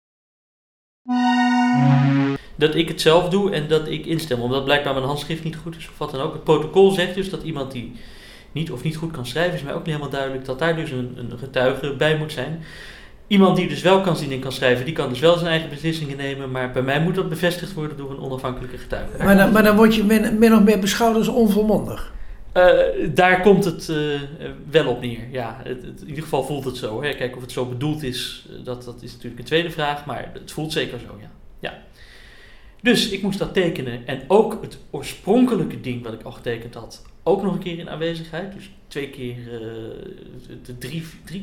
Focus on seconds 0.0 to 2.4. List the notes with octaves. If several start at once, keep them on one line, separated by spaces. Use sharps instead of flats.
B3 F#5 A#5
C#3